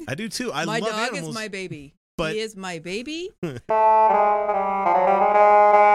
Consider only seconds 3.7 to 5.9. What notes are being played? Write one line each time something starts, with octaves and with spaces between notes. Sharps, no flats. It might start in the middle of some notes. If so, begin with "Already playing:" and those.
Already playing: A3
G3
G#3
G#3
G3
F3
F#3
G3
G#3
G#3
G#3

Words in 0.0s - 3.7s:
I do too. I my love dog animals. is my baby. but- he is my baby.